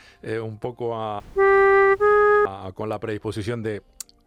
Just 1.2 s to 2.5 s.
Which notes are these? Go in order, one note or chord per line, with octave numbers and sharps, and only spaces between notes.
G4
G#4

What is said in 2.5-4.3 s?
con la predisposición de